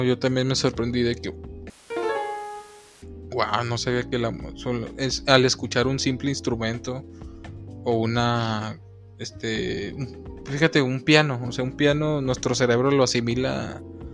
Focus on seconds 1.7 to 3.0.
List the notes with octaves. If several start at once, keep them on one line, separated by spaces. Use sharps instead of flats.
A#4
F4
A4
C#5
G#4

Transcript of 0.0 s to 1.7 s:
Yo también me sorprendí de que,